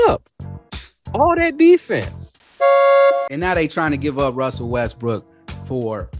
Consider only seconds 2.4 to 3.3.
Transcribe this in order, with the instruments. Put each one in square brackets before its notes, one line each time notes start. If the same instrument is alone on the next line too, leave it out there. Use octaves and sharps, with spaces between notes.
[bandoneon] C#5 F5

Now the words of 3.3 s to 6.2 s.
And now they trying to give up Russell Westbrook for